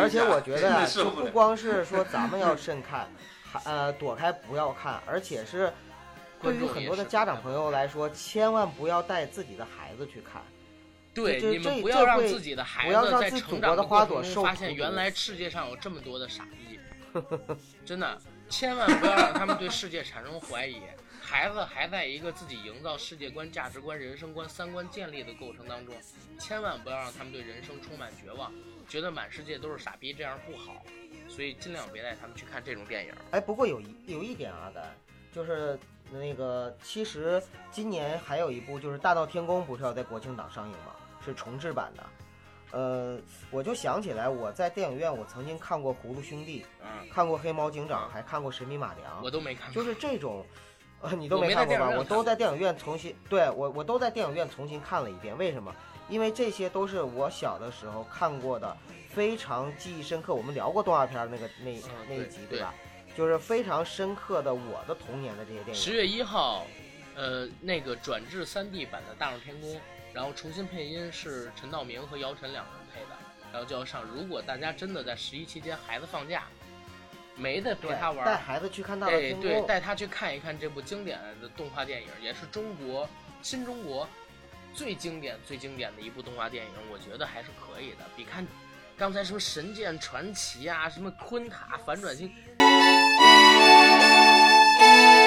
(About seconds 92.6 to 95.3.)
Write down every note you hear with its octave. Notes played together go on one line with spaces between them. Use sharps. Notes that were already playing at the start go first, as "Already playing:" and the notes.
Already playing: C#4 F#4 A4 B5
A5
A3 D4 F#4 B5
A5
A5
B3 E4 A4 A5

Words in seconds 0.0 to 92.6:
而且我觉得啊，就不。光是说咱们要慎看，还呃躲开不要看，而且是对于很多的家长朋友来说，千万不要带自己的孩子去看。对，你们不要让自己的孩子在成长的花过程中发现原来世界上有这么多的傻逼，真的，千万不要让他们对世界产生怀疑。孩子还在一个自己营造世界观、价值观、人生观、三观建立的过程当中，千万不要让他们对人生充满绝望，觉得满世界都是傻逼，这样不好。所以尽量别带他们去看这种电影。哎，不过有一有一点啊，咱就是那个，其实今年还有一部就是《大闹天宫》，不是要在国庆档上映吗？是重制版的。呃，我就想起来，我在电影院我曾经看过《葫芦兄弟》，嗯，看过《黑猫警长》，嗯还看过《神笔马良》，我都没看过。就是这种，呃，你都没看过吧？我都在电影院重新，对我我都在电影院重新看了一遍。为什么？因为这些都是我小的时候看过的，非常记忆深刻。我们聊过动画片那个那嗯那一集对吧？就是非常深刻的我的童年的这些电影。十月一号，呃，那个转制 3D 版的《大闹天宫》，然后重新配音是陈道明和姚晨两个人配的，然后就要上。如果大家真的在十一期间孩子放假，没得陪他玩，带孩子去看《大闹哎，天宫对，》，带他去看一看这部经典的动画电影，也是中国新中国最经典、最经典的一部动画电影，我觉得还是可以的。比看刚才什么《神剑传奇》啊，什么昆塔反转星、